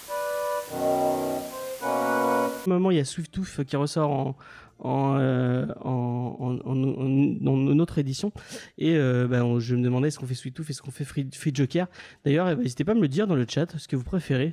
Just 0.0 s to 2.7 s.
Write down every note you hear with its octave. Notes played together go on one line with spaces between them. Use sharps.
B4 D5
F#2 B2 D#3
C5
B2 A#3 C#4 B4 F#5